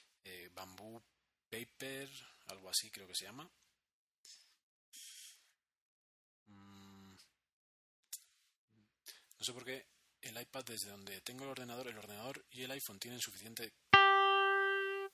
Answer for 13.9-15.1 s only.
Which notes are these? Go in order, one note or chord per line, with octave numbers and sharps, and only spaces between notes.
G4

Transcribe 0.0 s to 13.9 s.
bambú paper, algo así creo que se llama. Mm. No sé por qué el iPad desde donde tengo el ordenador, el ordenador y el iPhone tienen suficiente